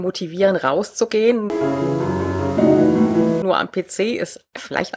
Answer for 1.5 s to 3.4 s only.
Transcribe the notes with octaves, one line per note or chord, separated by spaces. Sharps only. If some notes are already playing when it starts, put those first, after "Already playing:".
Already playing: E4 G#4
C#3
E3
F#2
F#2
C#3
A2 D#4 F#4
E3
A2
E3